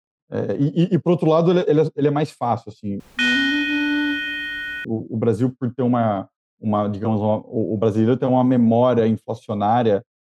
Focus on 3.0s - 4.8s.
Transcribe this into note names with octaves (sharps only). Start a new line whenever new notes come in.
B3 F#6 A#6 D#7 G7
C#4
D4
D4